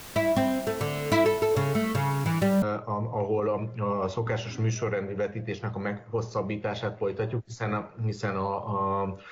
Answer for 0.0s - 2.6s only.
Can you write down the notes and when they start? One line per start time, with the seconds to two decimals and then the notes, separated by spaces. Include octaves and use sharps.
0.16 E4
0.36 C4
0.67 A3
0.81 D3
1.12 E4
1.26 A4
1.42 A4
1.56 C#3
1.75 A3
1.95 C#3
2.26 E3
2.42 G3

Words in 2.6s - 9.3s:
ahol a, a szokásos műsorrendi vetítésnek a meghosszabbítását folytatjuk, hiszen a, hiszen a, a,